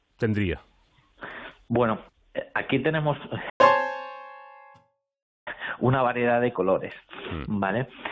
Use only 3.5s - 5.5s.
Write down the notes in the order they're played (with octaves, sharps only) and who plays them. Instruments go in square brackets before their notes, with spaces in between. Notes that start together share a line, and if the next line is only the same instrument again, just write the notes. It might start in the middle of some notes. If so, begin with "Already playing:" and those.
[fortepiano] C5 C#5 G#5 A5 C6 C#6